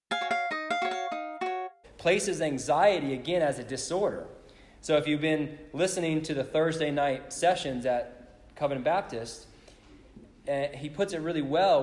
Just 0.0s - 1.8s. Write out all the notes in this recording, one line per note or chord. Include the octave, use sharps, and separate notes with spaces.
F5 G#5
F#4 C#5
F5
D#4 D#5
F5
F#4 C#5
F5
D#4
F#4 C#5